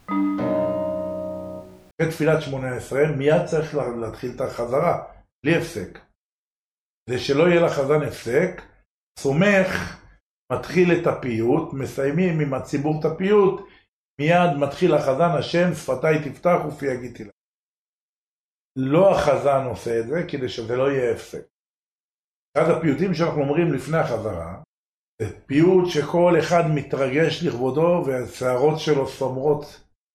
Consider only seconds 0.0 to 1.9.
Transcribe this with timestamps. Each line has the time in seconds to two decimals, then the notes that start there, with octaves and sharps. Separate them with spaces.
0.08 G3 D4
0.38 F#2 B2 D#4 A#4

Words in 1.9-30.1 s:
אחרי תפילת שמונה עשרה מיד צריך להתחיל את החזרה, בלי הפסק. כדי שלא יהיה לחזן הפסק, סומך מתחיל את הפיוט, מסיימים עם הציבור את הפיוט, מיד מתחיל החזן השם שפתיי תפתח ופי הגיתי לה. לא החזן עושה את זה כדי שזה לא יהיה הפסק. אחד הפיוטים שאנחנו אומרים לפני החזרה, זה פיוט שכל אחד מתרגש לכבודו והשערות שלו סומרות,